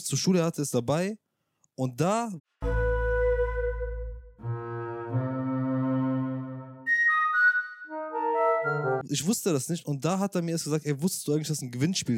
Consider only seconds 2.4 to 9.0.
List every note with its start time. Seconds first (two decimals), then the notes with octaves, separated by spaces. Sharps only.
2.62 A1 B4
4.41 A#2
5.16 C3
6.87 A#6
7.09 D#6
7.33 F#6
7.87 D#4
8.13 A#4 A5
8.34 E5
8.64 D3 F6
8.83 C3 G4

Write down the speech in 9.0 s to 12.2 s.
ich wusste das nicht und da hat er mir erst gesagt, ey, wusstest du eigentlich, dass ein Gewinnspiel